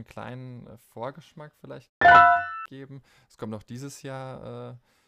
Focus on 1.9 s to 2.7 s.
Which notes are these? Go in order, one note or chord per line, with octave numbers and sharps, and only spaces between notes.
F5 B5 E6 F#6 A6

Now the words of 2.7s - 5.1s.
geben. Es kommt auch dieses Jahr äh,